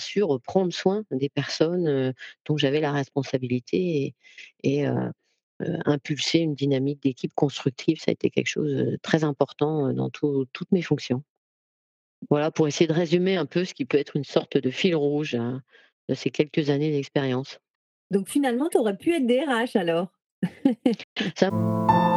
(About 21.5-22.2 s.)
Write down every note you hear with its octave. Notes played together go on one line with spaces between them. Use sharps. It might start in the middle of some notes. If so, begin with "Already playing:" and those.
Already playing: A2 F3
F3 A5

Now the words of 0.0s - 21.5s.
sûr, prendre soin des personnes, dont j'avais la responsabilité et impulser une dynamique d'équipe constructive, ça a été quelque chose, heu, très important, heu, dans tout toutes mes fonctions. Voilà, pour essayer de résumer un peu ce qui peut être une sorte de fil rouge, hein, de ces quelques années d'expérience. Donc finalement, tu aurais pu être DRH alors? Ça